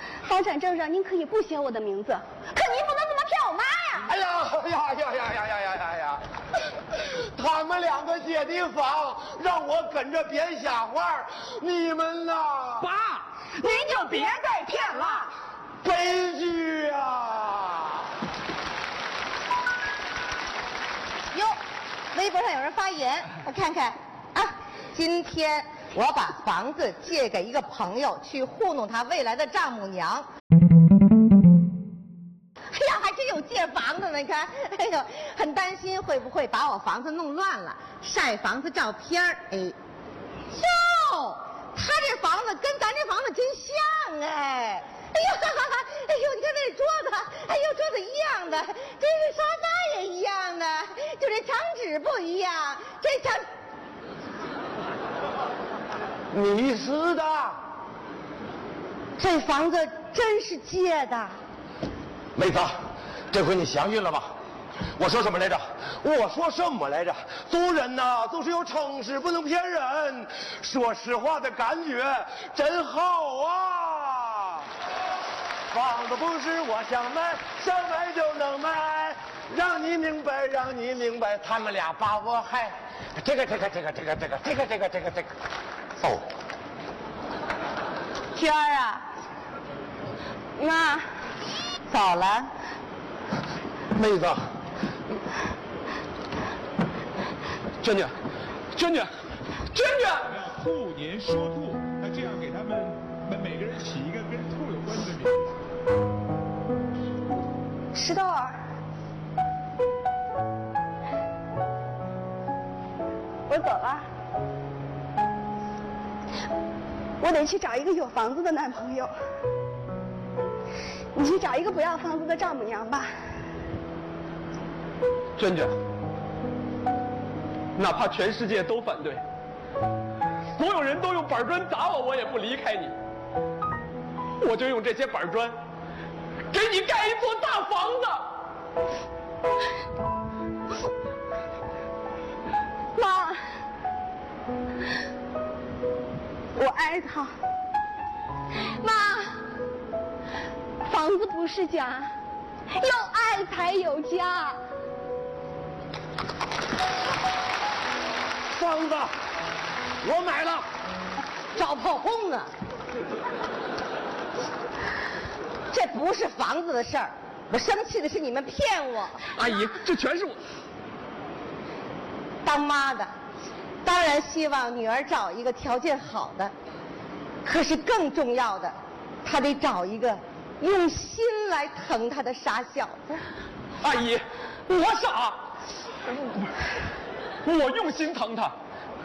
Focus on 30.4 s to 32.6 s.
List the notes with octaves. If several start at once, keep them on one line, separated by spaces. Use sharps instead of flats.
E3
F3
E3
G3
G3
A3
G3
F3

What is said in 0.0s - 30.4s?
房产证上您可以不写我的名字，可您不能这么骗我妈呀！哎呀呀呀呀呀呀呀呀呀！他们两个借的房，让我跟着编瞎话，你们呐，爸，您就别再骗了，悲剧啊！哟，微博上有人发言，我看看啊。今天我把房子借给一个朋友，去糊弄他未来的丈母娘。